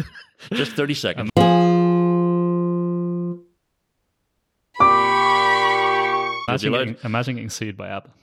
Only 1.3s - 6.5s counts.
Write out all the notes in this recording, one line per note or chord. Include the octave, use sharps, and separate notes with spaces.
F3 G#4
A#2 G4 B5 C#6 D6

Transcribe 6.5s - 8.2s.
Imagine, getting, imagine getting sued by ABBA.